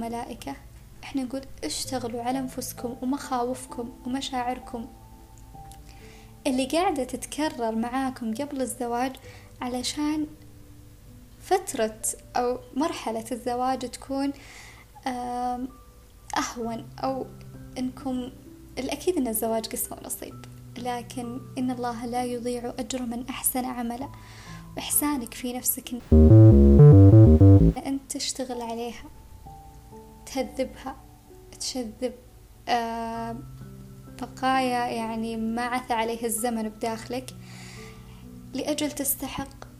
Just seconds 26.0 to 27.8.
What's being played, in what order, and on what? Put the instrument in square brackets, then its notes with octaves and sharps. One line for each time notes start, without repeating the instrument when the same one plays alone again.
[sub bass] D#2
A2
C#2
D3
G2
A2
D#2
G2
A1